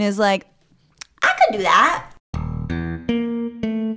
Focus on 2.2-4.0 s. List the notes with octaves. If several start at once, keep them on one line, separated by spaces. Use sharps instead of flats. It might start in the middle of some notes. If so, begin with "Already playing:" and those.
D#1
E2
A#3
A3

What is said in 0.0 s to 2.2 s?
is like, I could do that.